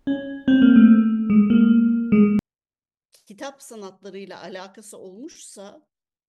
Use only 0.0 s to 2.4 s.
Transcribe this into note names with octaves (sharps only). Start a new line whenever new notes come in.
C#4
C4
A#3
A3
G#3
A#3
G#3